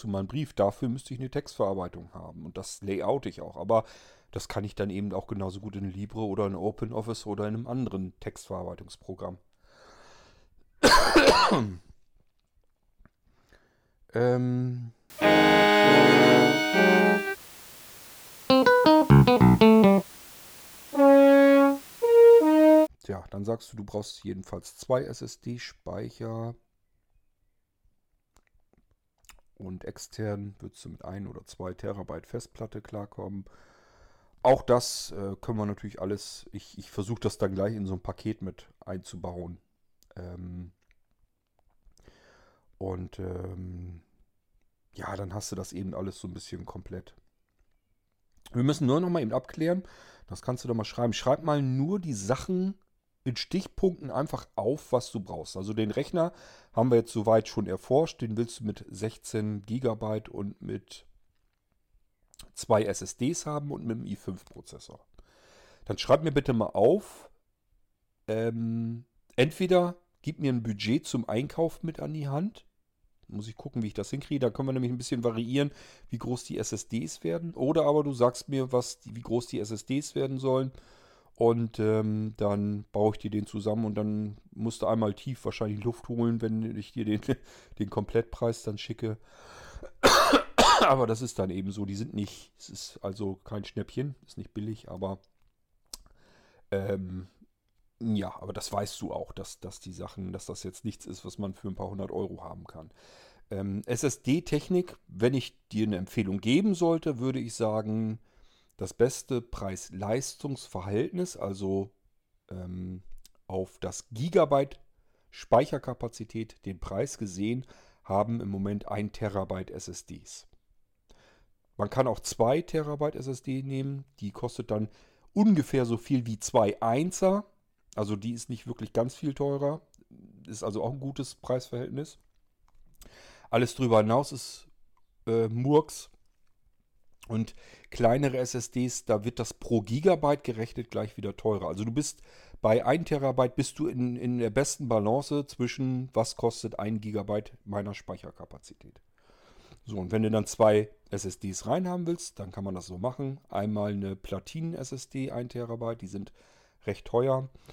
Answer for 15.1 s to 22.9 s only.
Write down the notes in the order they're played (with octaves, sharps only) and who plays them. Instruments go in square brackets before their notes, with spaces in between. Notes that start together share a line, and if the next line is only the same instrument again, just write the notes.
[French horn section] F2 D#3 [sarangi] G#3 [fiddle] D#4 F#5
[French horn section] B2 D3
[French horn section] F#3 G#3 [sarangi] G4
[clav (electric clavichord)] C4
B4
D#4
C#2
B3
B1
A3
G3
[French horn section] C#4
A#4
D#4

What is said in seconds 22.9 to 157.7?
ja, dann sagst du, du brauchst jedenfalls zwei SSD-Speicher. Und extern würdest du mit ein oder zwei Terabyte Festplatte klarkommen. Auch das äh, können wir natürlich alles, ich, ich versuche das dann gleich in so ein Paket mit einzubauen. Ähm, und ähm, ja, dann hast du das eben alles so ein bisschen komplett. Wir müssen nur noch mal eben abklären, das kannst du doch mal schreiben. Schreib mal nur die Sachen in Stichpunkten einfach auf, was du brauchst. Also den Rechner haben wir jetzt soweit schon erforscht. Den willst du mit 16 GB und mit zwei SSDs haben und mit einem i5-Prozessor. Dann schreib mir bitte mal auf, ähm, entweder gib mir ein Budget zum Einkauf mit an die Hand. Muss ich gucken, wie ich das hinkriege. Da können wir nämlich ein bisschen variieren, wie groß die SSDs werden. Oder aber du sagst mir, was, wie groß die SSDs werden sollen. Und ähm, dann baue ich dir den zusammen und dann musst du einmal tief wahrscheinlich Luft holen, wenn ich dir den, den Komplettpreis dann schicke. aber das ist dann eben so. Die sind nicht, es ist also kein Schnäppchen, ist nicht billig, aber ähm, ja, aber das weißt du auch, dass, dass die Sachen, dass das jetzt nichts ist, was man für ein paar hundert Euro haben kann. Ähm, SSD-Technik, wenn ich dir eine Empfehlung geben sollte, würde ich sagen, das beste Preis-Leistungs-Verhältnis, also ähm, auf das Gigabyte Speicherkapazität den Preis gesehen, haben im Moment 1 Terabyte SSDs. Man kann auch 2 Terabyte SSD nehmen. Die kostet dann ungefähr so viel wie 2 1er. Also die ist nicht wirklich ganz viel teurer. Ist also auch ein gutes Preisverhältnis. Alles drüber hinaus ist äh, Murks. Und kleinere SSDs, da wird das pro Gigabyte gerechnet gleich wieder teurer. Also du bist bei 1 Terabyte bist du in, in der besten Balance zwischen was kostet 1 Gigabyte meiner Speicherkapazität. So, und wenn du dann zwei SSDs reinhaben willst, dann kann man das so machen. Einmal eine Platinen-SSD, 1 Terabyte, die sind recht teuer.